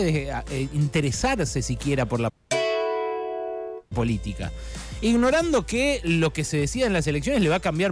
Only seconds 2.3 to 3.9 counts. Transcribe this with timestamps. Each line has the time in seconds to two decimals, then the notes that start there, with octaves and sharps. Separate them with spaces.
2.51 E4 F#4 A4